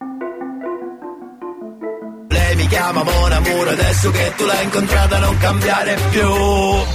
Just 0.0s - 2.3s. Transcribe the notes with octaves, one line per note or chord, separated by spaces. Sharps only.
C4
F4 B4 E5
C4
F4 B4 E5
B3
D4 F4
B3
D4 F4
A3
E4 A4 E5
A3